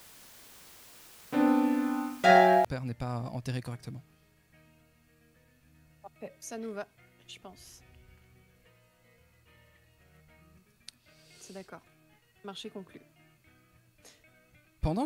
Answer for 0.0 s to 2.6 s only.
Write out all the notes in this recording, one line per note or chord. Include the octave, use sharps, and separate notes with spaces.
B3 C4 D4
F#3 E4 F5 G5 G#5 A#6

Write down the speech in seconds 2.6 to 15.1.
père n'est pas enterré correctement. Ça nous va, je pense. C'est d'accord. Marché conclu. Pendant